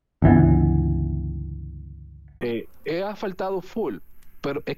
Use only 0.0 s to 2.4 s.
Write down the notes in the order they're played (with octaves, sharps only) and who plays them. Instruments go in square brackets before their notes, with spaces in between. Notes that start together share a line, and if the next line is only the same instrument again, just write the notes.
[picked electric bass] G1 C#2 E3 B3